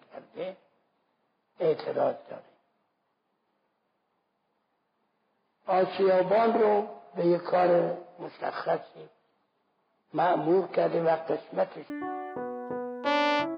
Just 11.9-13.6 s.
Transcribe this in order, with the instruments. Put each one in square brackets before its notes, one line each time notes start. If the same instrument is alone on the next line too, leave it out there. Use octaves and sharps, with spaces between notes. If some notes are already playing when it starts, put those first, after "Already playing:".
Already playing: [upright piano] D4
F#4
B3
B3
[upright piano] C#4 [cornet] D4
[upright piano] E4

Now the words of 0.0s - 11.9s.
کرده اعتراض داره. آسیابان رو به یک کار مشخصی معمور کرده و قسمتش